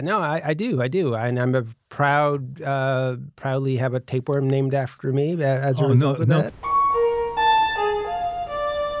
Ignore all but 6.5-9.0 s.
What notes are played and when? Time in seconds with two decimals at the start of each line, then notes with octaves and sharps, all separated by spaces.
6.63 C#6
6.92 A#4
7.37 A5
7.78 G#4
8.07 F5
8.49 D5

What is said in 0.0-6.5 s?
No, I, I do. I do. And I'm a proud, uh, proudly have a tapeworm named after me as a oh, no, no that.